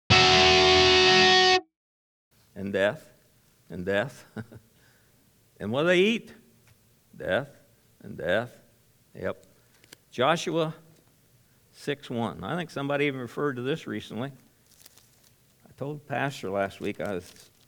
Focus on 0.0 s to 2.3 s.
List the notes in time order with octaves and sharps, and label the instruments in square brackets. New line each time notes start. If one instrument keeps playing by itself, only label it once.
[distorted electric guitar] F#4 E5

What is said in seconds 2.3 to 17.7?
and death and death. and what do they eat? Death and death. Yep. Joshua 6 1. I think somebody even referred to this recently. I told Pastor last week I was